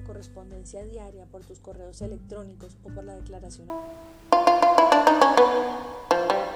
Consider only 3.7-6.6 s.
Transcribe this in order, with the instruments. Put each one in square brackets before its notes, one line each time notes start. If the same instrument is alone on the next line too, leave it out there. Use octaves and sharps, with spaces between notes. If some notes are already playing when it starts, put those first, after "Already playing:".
Already playing: [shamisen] E4
F4
F4
F4
E4
D4
D#4
C#4
B3
F3
G3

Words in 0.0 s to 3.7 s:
correspondencia diaria, por tus correos electrónicos o por la declaración